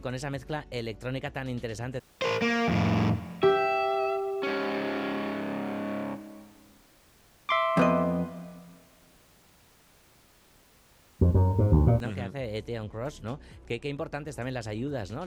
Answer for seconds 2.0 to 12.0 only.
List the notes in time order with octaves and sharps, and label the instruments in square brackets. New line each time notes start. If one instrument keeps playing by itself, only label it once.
[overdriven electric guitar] A#4 C5
A#3
F2 A2
[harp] G4 [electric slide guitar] E5
[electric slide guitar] G#2 C#4
[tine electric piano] E5 C6 D6
[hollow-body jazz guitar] F2 B3 D#5
[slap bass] F2
F#2
G#2
D2
A#2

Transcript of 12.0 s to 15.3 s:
¿no? que hace Eteon Cross, ¿no? Qué, qué importantes también las ayudas, ¿no?